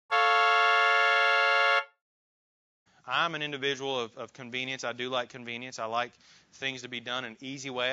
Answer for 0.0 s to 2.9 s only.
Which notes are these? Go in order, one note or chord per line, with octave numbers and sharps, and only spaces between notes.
A4 C#5 F5